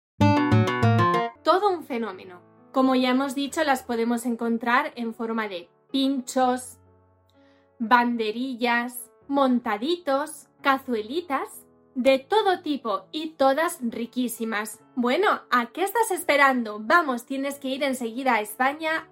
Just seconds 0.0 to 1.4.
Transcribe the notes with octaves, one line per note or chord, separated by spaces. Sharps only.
G#2 D4
B2
A2 F#3
B2
A2 A#3
F3
A#3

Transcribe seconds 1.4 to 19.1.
todo un fenómeno. Como ya hemos dicho, las podemos encontrar en forma de pinchos, banderillas, montaditos, cazuelitas, de todo tipo y todas riquísimas. Bueno, ¿a qué estás esperando? Vamos, tienes que ir enseguida a España